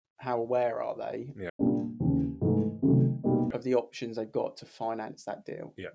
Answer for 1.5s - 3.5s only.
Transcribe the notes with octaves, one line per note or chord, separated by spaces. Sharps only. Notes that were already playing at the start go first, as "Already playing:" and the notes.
A#2 G3 A#3 D4
D#2 C#3 E3
G#2 E3 A3
C3 D#3 F#3 A3
B2 G3 A#3 D#4